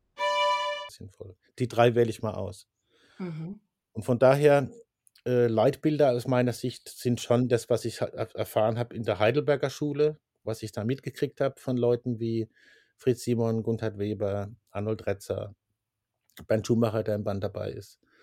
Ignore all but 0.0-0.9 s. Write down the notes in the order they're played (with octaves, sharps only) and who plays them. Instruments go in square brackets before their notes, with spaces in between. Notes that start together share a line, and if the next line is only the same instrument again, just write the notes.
[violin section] D5 [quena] B5